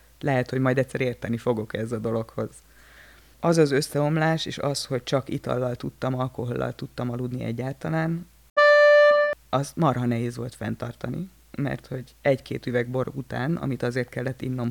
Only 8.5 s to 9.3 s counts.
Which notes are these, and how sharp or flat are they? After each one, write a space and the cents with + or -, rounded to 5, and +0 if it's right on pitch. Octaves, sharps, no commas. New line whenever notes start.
D5 +5